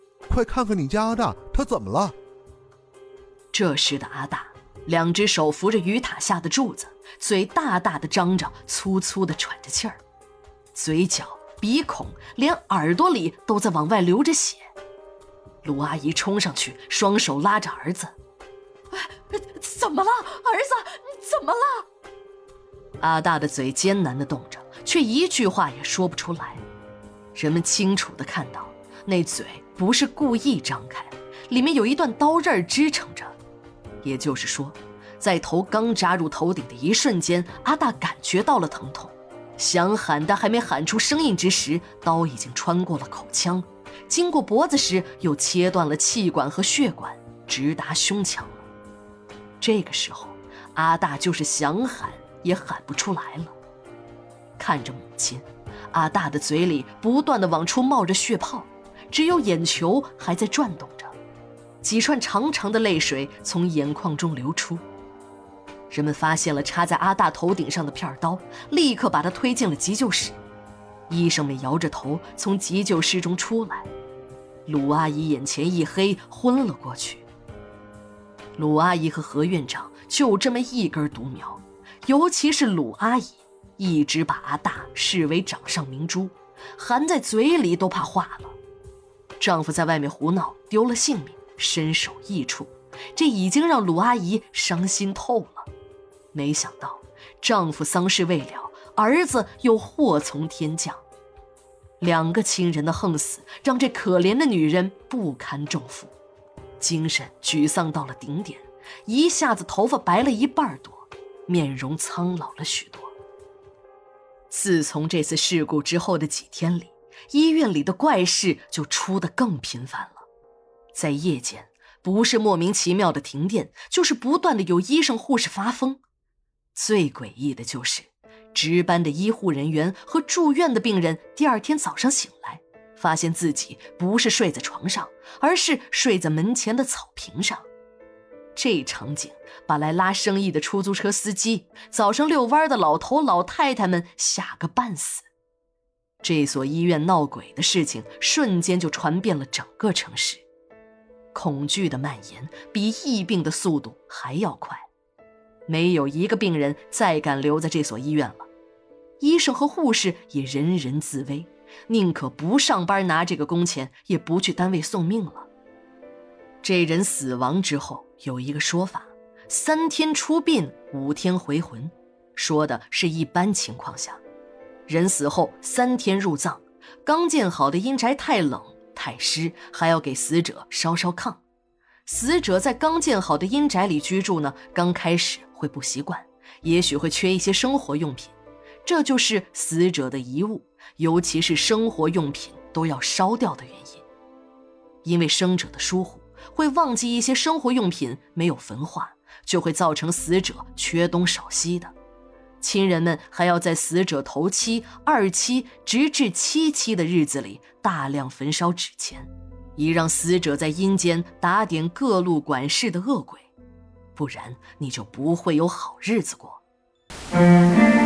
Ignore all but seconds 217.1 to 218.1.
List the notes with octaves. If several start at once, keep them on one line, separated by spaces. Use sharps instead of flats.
F3
A3 A#3 D4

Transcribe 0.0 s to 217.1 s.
快看看你家阿大，他怎么了？”这时的阿大。两只手扶着鱼塔下的柱子，嘴大大的张着，粗粗的喘着气儿，嘴角、鼻孔，连耳朵里都在往外流着血。卢阿姨冲上去，双手拉着儿子：“哎，怎么了，儿子？你怎么了？”阿大的嘴艰难的动着，却一句话也说不出来。人们清楚的看到，那嘴不是故意张开，里面有一段刀刃支撑着。也就是说，在头刚扎入头顶的一瞬间，阿大感觉到了疼痛，想喊但还没喊出声音之时，刀已经穿过了口腔，经过脖子时又切断了气管和血管，直达胸腔了。这个时候，阿大就是想喊也喊不出来了。看着母亲，阿大的嘴里不断的往出冒着血泡，只有眼球还在转动着。几串长长的泪水从眼眶中流出，人们发现了插在阿大头顶上的片刀，立刻把他推进了急救室。医生们摇着头从急救室中出来，鲁阿姨眼前一黑，昏了过去。鲁阿姨和何院长就这么一根独苗，尤其是鲁阿姨，一直把阿大视为掌上明珠，含在嘴里都怕化了。丈夫在外面胡闹，丢了性命。身首异处，这已经让鲁阿姨伤心透了。没想到丈夫丧事未了，儿子又祸从天降。两个亲人的横死，让这可怜的女人不堪重负，精神沮丧到了顶点，一下子头发白了一半多，面容苍老了许多。自从这次事故之后的几天里，医院里的怪事就出得更频繁了。在夜间，不是莫名其妙的停电，就是不断的有医生护士发疯。最诡异的就是。值班的医护人员和住院的病人，第二天早上醒来，发现自己不是睡在床上，而是睡在门前的草坪上。这场景把来拉生意的出租车司机、早上遛弯的老头老太太们吓个半死。这所医院闹鬼的事情瞬间就传遍了整个城市，恐惧的蔓延比疫病的速度还要快，没有一个病人再敢留在这所医院了。医生和护士也人人自危，宁可不上班拿这个工钱，也不去单位送命了。这人死亡之后有一个说法：三天出殡，五天回魂，说的是一般情况下，人死后三天入葬，刚建好的阴宅太冷拜师，还要给死者烧烧炕。死者在刚建好的阴宅里居住呢，刚开始会不习惯，也许会缺一些生活用品。这就是死者的遗物，尤其是生活用品都要烧掉的原因。因为生者的疏忽，会忘记一些生活用品没有焚化，就会造成死者缺东少西的。亲人们还要在死者头七、二七直至七七的日子里大量焚烧纸钱，以让死者在阴间打点各路管事的恶鬼，不然你就不会有好日子过。